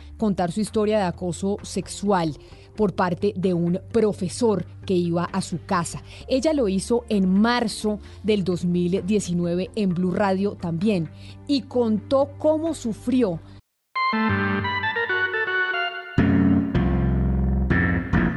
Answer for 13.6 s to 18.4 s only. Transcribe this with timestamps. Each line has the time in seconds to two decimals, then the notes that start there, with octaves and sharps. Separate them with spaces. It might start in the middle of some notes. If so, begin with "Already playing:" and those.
13.96 C6
14.13 A3
14.29 G2
14.64 B5
14.83 A5
14.96 A#4
15.09 F#4
15.33 A4
15.47 F#4
15.74 F5
16.18 F#2 C3 A3
16.75 C2 F3
17.70 F2 G#2 B2
18.13 F1 A#1 F2 E3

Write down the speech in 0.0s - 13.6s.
contar su historia de acoso sexual por parte de un profesor que iba a su casa. Ella lo hizo en marzo del 2019 en Blue Radio también y contó cómo sufrió